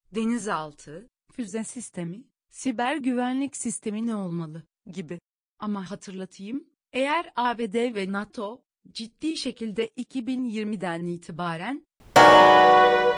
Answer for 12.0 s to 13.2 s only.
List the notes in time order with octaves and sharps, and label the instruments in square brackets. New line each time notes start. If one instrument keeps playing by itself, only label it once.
[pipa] D#3 F#3 G#3 [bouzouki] F#4 [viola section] B4 [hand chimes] D5